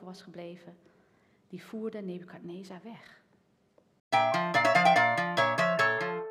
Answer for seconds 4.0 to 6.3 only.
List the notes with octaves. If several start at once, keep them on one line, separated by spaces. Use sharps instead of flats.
A#2 E5 G5
F3
A#2 D5 F5
C#5 E5
F3 D5 F5
E5 G5
A#2 D5 F5
F3
A#2 C#5 E5
F3 C#5 E5
A#2 A4 C#5
F3